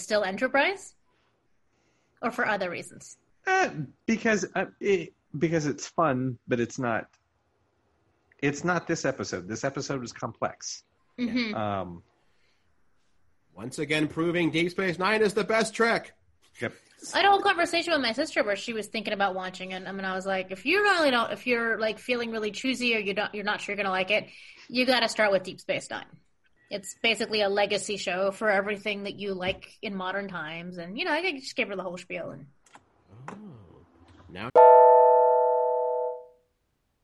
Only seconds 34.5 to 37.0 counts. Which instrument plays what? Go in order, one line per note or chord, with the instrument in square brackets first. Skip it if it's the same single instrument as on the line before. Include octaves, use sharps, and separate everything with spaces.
[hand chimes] B4 D#5 E5 A5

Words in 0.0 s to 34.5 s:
still Enterprise, or for other reasons. Uh, because uh, it, because it's fun, but it's not. It's not this episode. This episode is complex. Mm-hmm. Um, Once again, proving Deep Space Nine is the best Trek. yep. I had a whole conversation with my sister where she was thinking about watching it. I mean, I was like, if you really don't, if you're like feeling really choosy or you don't, you're not sure you're gonna like it, you got to start with Deep Space Nine. It's basically a legacy show for everything that you like in modern times, and you know, I just gave her the whole spiel. And Now